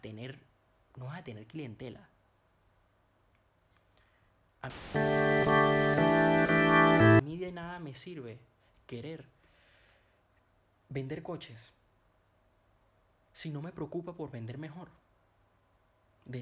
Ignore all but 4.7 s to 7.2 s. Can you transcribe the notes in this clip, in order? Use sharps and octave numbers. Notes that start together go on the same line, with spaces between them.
D3 A3 G4
D3 A3 G4
E3 A3 D4 G4
E3 A3 D4 G4
A2 A3 E4 G4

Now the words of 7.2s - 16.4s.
mí de nada me sirve querer vender coches si no me preocupa por vender mejor. De